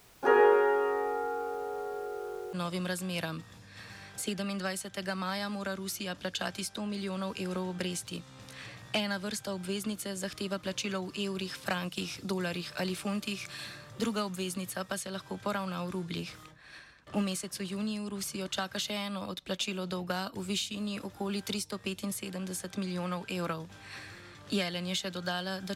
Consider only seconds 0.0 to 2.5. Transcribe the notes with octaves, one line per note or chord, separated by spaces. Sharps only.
C#4 F#4 G#4 A#4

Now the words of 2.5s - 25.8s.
novim razmeram. 27. maja mora Rusija plačati 100 milijonov evrov obresti. Ena vrsta obveznice zahteva plačilo v evrih, frankih, dolarjih ali funtih, druga obveznica pa se lahko poravna v rubljih. V mesecu juniju Rusijo čaka še eno odplačilo dolga v višini okoli 375 milijonov evrov. Jelen je še dodala, da